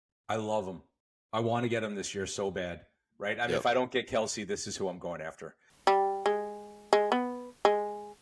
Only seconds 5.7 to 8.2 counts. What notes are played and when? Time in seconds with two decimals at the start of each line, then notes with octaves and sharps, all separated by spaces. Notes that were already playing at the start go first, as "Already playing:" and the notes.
5.87 G3
6.26 G#3
6.93 G#3
7.12 B3
7.65 G#3